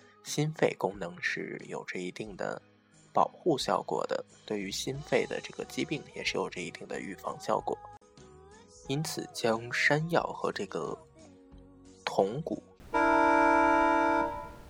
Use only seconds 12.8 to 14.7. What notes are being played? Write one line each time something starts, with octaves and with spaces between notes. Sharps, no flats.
D4 E4 A#4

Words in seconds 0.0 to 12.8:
心肺功能是有着一定的保护效果的，对于心肺的这个疾病也是有着一定的预防效果。因此，将山药和这个铜骨